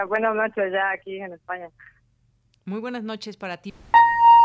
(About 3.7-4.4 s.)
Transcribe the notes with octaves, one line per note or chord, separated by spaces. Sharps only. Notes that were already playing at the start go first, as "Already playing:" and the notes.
A#5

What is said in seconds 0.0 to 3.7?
Buenas noches ya aquí en España. Muy buenas noches para ti.